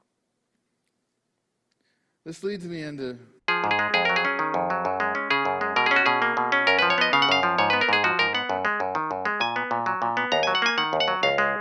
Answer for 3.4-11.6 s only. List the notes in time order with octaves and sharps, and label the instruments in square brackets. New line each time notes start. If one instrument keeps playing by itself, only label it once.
[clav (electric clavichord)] F3 G#4
G#2
G#4
G#3
F2 G#4
F#3 A#4
G#4
C#4
D#3
F2
F#3
F#2
G#3
C#4
C#3 G#4
F#2
G#3
B2 A#4
C#4 G#4
F#4
B2 G#4
A#3
B2
C#4
F#2 A#4
F3 B4
C#5
B3 D#5
C#3 F5
F#5
F#2 F5
F3
G#2 C#5
B3 B4
A#4
G#2 G#4
F3 F#4
G#2 A#4
B3 F#5
F#2
G#3
F#2
D#3
F#2
G#3
A#2 G#5
B3
A#2
F#3
A#2
B3
D#2 A#5
F#3 G#5
F#5
A#3 G#5
D#3 F#5
D#2
F#5
F#3
C#2 F5
G#3